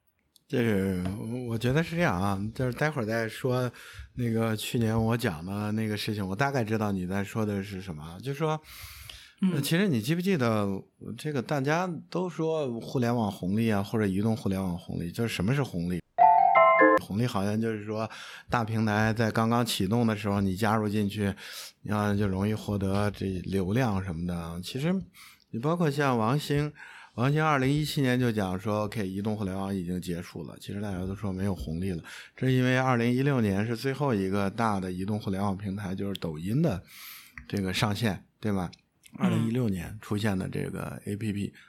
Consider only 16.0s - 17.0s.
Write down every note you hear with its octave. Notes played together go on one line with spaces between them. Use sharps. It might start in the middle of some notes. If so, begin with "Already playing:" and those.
F5 F#5 A5
G5
E5 C6 E6 C7
D#4 A4 C5 C6 G#6 A6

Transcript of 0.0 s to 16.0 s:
就是我觉得是这样啊，就是待会儿再说那个去年我讲的那个事情，我大概知道你在说的是什么。就是说，其实你记不记得这个？大家都说互联网红利啊，或者移动互联网红利，就是什么是红利？